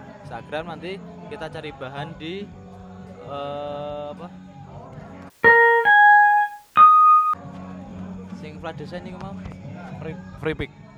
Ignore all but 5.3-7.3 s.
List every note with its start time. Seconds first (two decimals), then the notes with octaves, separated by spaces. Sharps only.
5.44 A#4
5.85 G#5
6.77 D#6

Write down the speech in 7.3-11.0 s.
Sing flat design iku mau. Free, free pick.